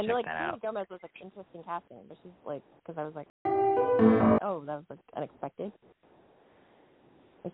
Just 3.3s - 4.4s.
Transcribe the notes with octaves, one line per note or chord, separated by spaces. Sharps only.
G4
B4
A2
A1